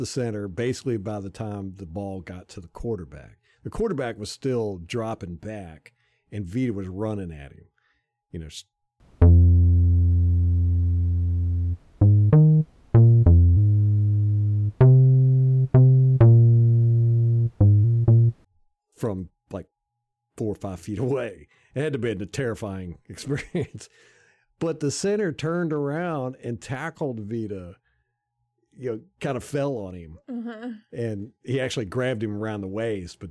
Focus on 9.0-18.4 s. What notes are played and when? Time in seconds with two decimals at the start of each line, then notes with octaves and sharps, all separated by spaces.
9.22 F2
12.01 G#2
12.33 D#3
12.94 A#2
13.26 F2
13.57 G#2
14.81 C3
15.74 C3
16.21 A#2
17.61 G#2
17.84 A#2
18.08 A#2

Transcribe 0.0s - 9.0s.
the center basically by the time the ball got to the quarterback. The quarterback was still dropping back and vita was running at him you know